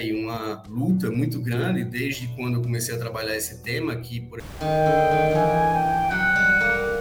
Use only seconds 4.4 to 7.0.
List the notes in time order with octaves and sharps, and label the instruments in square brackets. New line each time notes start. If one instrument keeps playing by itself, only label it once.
[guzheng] D#3 [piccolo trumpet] G5
[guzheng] D3
D#3
[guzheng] E3 F3 [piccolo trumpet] G#5
[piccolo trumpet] G5
[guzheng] F#3 [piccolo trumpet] F#5
[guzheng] G3
A#3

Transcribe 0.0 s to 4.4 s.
E uma luta muito grande desde quando eu comecei a trabalhar esse tema, que, por